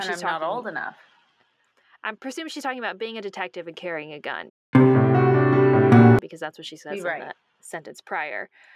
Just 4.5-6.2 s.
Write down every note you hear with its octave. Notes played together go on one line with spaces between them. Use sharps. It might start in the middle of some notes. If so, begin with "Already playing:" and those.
C3 G3
A2
F#4
D4
G3
A2
A#2 F#4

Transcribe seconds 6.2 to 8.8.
because that's what she says right. in the sentence prior.